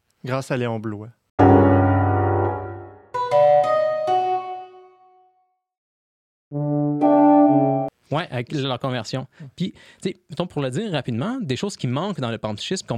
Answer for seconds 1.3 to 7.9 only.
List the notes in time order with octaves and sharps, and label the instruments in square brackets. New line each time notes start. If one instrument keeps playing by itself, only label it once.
[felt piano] C#2 G2 C#4 A#4 F#5
[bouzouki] B4
D3
D#5
F#4
[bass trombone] D3
[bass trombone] D4 [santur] E5 G5
[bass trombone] C#3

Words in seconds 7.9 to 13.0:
Oui, avec leur conversion. Puis, tu sais, pour le dire rapidement, des choses qui manquent dans le panpsychisme qu'on